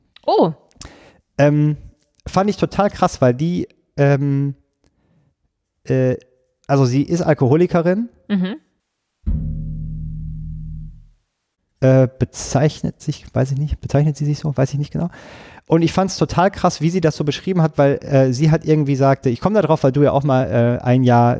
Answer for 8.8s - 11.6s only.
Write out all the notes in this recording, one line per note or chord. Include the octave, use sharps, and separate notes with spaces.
D1 D#2